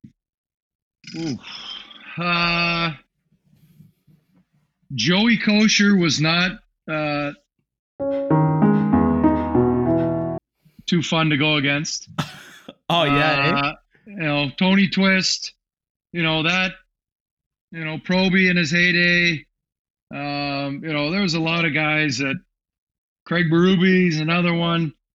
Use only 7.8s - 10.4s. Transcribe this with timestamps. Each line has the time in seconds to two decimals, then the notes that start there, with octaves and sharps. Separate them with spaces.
8.00 C#4
8.30 D#3
8.62 G#3
8.93 E2
9.24 D#4
9.55 B2
9.86 E3